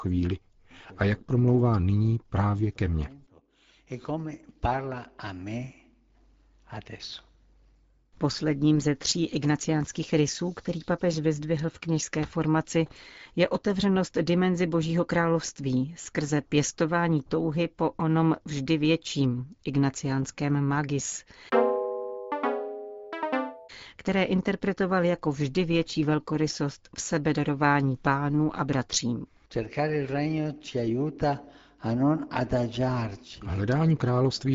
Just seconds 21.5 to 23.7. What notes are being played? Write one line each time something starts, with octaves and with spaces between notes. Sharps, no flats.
A#3 C4 G4 B4 D#5 G#5 C6
D4
B3 C#4 G#4 C5 D#5 G5
E4
D#4
C4 D4 B4 E5 A5